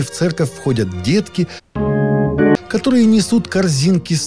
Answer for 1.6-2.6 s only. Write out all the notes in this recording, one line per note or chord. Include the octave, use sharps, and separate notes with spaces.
D2 C#3 G#3
D3 G#3 D4 F#4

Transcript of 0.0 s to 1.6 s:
в церковь входят детки,